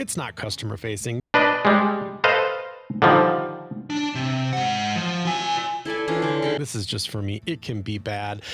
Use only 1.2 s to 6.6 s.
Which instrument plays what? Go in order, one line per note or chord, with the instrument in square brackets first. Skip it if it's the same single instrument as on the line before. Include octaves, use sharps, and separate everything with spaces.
[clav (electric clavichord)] D4 B4 D5 D#5
G3 G#3
A4 B4 C5 D#5 F5
D3 D#3 F3 G3
[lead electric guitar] D4
C3
G#2 F#5
F3
F4 G#5
[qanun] E4 A4 D5 G#5
E3 C#4 D4 F4
D3 D6
C#3 D#4 G5